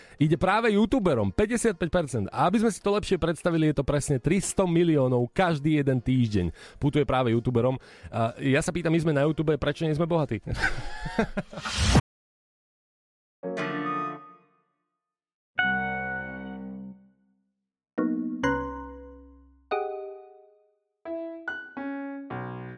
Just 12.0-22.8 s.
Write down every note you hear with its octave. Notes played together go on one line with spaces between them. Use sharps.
F#3 A#3 C#4
D3 F3 A3
D#6
C2 F#5
F#3 A#3 B3 D#4
C2 C#4 B4 A#5 C6 F#6
G4 G#4 D#5 F#5
E4
F#6
C#4
B1